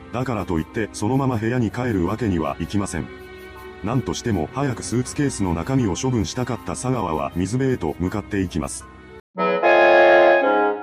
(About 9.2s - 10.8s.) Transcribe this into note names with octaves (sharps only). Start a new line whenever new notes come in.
E2 F#3
A3 C4 F4 C#5 D#5 G#5
G#2 C#4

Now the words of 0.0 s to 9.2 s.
だからといってそのまま部屋に帰るわけにはいきません。何としても早くスーツケースの中身を処分したかった佐川は水辺へと向かっていきます。